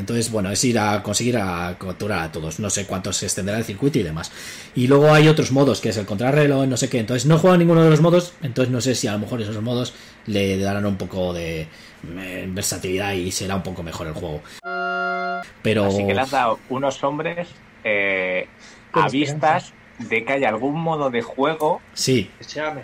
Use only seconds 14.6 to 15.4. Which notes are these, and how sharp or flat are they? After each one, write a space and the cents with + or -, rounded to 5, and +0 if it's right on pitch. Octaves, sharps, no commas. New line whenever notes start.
F#3 +0 F5 +0